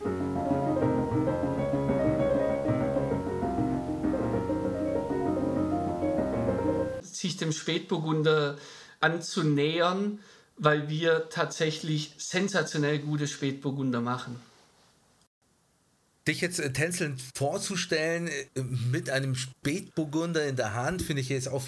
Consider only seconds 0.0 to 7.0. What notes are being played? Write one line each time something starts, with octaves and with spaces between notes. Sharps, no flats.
G#4
F#2 F#4
C#3
F2 F4
C#4
C#3
C#4
F4
F2 D#4
C5
C3 D#3 A#4
C#2
C3 D#3
F2 C5
C#3
C#2 C#5
C#3
C2 C#5
D#5
C3 D#3 C#5
C#2 C#5
C5
C#3 D#5
C#2 C#5
C3 D#3 D#5
C#2 C#5
C#3 C5
F#2 A#4
C#3 F#4
C2 F4
C3 D#3
F2
D#3
C2 D#4
C5
A#2 A#4
F#2 A#4
D#3 C5
F#2 C5
D#5
D#3 C#5
C#2 A#4
C#3 F#4
F4
F#2 D#4
C4
C#3
C#4
F#2 D#4
D#3 F4
F2 F4
D#3 C#5
C2 D#5
A#2 C#5
F#2 C5
A#4
D#3 C5
C5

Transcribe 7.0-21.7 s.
sich dem Spätburgunder anzunähern, weil wir tatsächlich sensationell gute Spätburgunder machen. Dich jetzt äh, tänzelnd vorzustellen äh, mit einem Spätburgunder in der Hand, finde ich jetzt auf